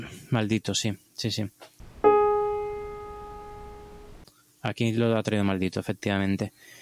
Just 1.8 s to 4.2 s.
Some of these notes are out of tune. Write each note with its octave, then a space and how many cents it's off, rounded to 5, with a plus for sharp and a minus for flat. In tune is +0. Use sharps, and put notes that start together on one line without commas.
G#4 +0